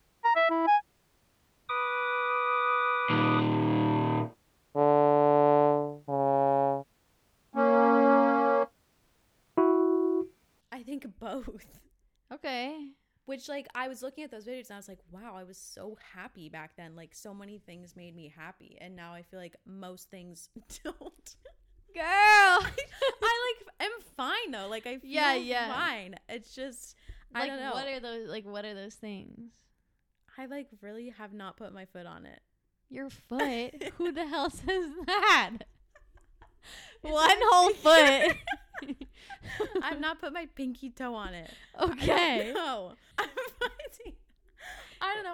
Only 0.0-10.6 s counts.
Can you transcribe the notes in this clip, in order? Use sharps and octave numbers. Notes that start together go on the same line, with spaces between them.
A#5
E5
E4
G#5
B4 D6 D#6
A#2 D#3
D3
C#3
A#3 C#4
E4 F#4